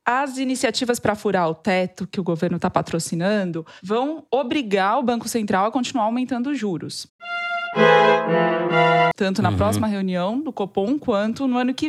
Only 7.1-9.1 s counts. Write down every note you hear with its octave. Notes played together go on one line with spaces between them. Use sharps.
F5
E3 A3 G#4 B4 C5 G#5
E3 F3
E3 F5 B5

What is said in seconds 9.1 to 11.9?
tanto na uhum. próxima reunião do Copom quanto no ano que